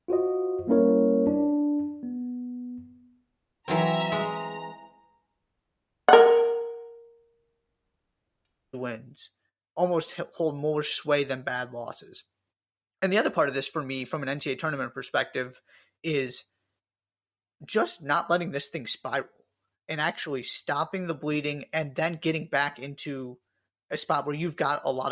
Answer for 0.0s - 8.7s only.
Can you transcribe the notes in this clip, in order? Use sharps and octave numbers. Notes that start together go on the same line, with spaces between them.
F4 F#4 C5 D#5
G3 A#3 C#4 E4 A#4 C#5
D4
B3
E3 F#3 C4 E5 A#5
G#3 A#5
A#4 F#5